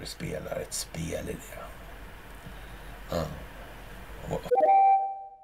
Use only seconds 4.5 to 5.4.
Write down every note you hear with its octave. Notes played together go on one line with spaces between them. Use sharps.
B4
G5
D#5
G5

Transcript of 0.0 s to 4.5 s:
spelar ett spel i det. Mm. Och